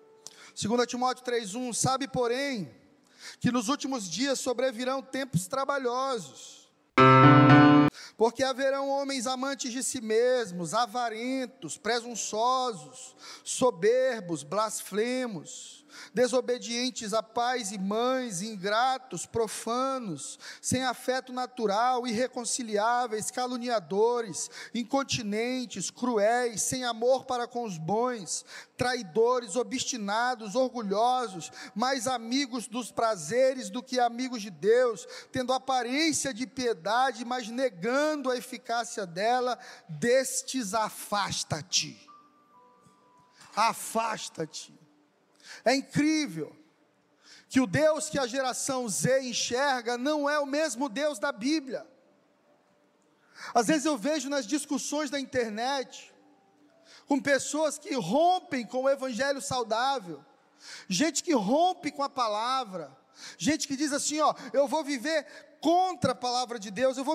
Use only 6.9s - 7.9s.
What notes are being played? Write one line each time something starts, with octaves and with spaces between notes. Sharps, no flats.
C3
D3
D3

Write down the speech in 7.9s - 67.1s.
porque haverão homens amantes de si mesmos, avarentos, presunçosos, soberbos, blasfemos, desobedientes a pais e mães, ingratos, profanos, sem afeto natural, irreconciliáveis, caluniadores, incontinentes, cruéis, sem amor para com os bons, traidores, obstinados, orgulhosos, mais amigos dos prazeres do que amigos de Deus, tendo aparência de piedade, mas negando a eficácia dela, destes afasta-te. Afasta-te. É incrível que o Deus que a geração Z enxerga não é o mesmo Deus da Bíblia. Às vezes eu vejo nas discussões da internet, com pessoas que rompem com o evangelho saudável, gente que rompe com a palavra, gente que diz assim: ó, eu vou viver contra a palavra de Deus, eu vou